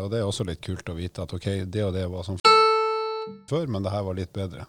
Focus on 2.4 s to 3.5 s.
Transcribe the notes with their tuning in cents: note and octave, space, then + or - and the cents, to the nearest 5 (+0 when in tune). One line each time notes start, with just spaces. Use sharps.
A4 +0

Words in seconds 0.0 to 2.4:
Og det er også litt kult å vite at ok, det og det var som